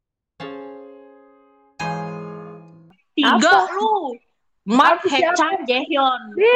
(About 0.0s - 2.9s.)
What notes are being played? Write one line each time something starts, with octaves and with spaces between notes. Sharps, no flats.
C#4 G#4 C5 F5 A5
G#1 E3 G#3 D#4 C5 C#5 F5 G#5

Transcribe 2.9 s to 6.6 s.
Tiga Apa? lu. Mark? Hechan Jaehyun.